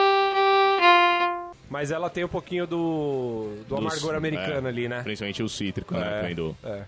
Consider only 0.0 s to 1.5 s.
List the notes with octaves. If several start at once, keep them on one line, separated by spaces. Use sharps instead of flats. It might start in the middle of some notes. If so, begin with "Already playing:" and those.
Already playing: G4
G4
F4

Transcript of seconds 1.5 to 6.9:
mas ela tem um pouquinho do, do amargor americano é, ali, né? Principalmente o cítrico, É, né? Vem do, é.